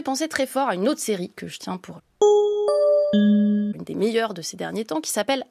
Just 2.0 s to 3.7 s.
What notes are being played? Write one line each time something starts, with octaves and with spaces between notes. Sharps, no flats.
G#4
D5
G#3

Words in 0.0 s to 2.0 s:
penser très fort à une autre série que je tiens pour